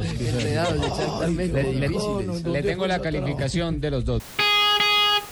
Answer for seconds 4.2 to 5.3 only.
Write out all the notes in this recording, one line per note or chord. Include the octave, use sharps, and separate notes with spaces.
G#4
G#4